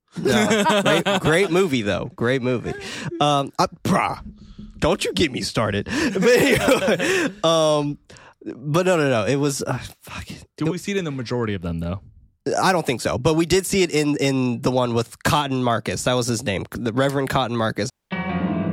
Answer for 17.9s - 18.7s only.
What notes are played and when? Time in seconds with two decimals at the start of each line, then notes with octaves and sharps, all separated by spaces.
18.12 F2 F#3
18.29 F#2 F3
18.40 G#2
18.47 G2 E3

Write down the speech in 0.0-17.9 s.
No, great, great movie though. Great movie. Um, I, brah, don't you get me started. But anyway, um, but no, no, no. It was uh, fuck. it. Do we see it in the majority of them though? I don't think so, but we did see it in in the one with Cotton Marcus. That was his name, the Reverend Cotton Marcus.